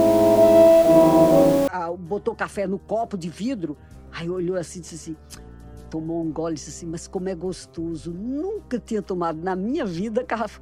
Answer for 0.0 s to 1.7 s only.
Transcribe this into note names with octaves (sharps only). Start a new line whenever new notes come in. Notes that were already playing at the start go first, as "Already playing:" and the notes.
Already playing: A2 G#3 C4 D#4 E4 E5
E4 E5
E2 D#3 F#3 C4 E4 E5
C#4 C#5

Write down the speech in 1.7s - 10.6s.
botou café no copo de vidro. Aí olhou assim e disse assim tomou um gole e disse assim, mas como é gostoso. Nunca tinha tomado na minha vida